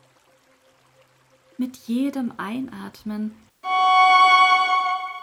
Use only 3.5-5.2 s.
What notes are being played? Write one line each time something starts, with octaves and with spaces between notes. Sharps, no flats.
F#5 C#6